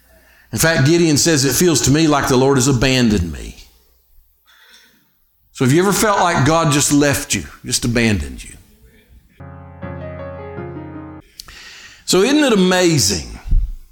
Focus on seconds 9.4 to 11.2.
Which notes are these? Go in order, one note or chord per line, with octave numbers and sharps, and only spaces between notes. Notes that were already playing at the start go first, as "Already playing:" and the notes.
Already playing: F2 C#3
F2 C#3 C#5
D#5
C#5
G#4
F2 C#3 F4
D#4
D#4